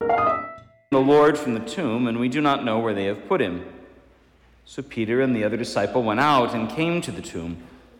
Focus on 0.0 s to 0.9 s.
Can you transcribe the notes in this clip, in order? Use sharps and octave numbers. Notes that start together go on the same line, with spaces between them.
A#4
F5
D#6
E5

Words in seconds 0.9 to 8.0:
the Lord from the tomb, and we do not know where they have put him. So Peter and the other disciple went out and came to the tomb.